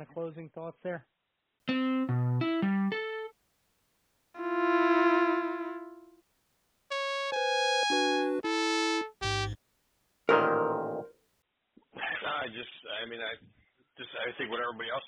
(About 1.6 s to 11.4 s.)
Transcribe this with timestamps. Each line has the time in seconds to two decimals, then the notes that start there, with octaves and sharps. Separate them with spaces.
1.69 C4
2.09 B2
2.41 E4
2.62 G3
2.92 A4
4.41 E4 F4
6.91 C#5
7.32 B4 C5 G#5
7.90 D4 F#4 B4
8.44 E4 A4
9.21 A1 G#2 G4
10.29 A1 A#2 D#3 A#4 C5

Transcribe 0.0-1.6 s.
of closing thoughts there?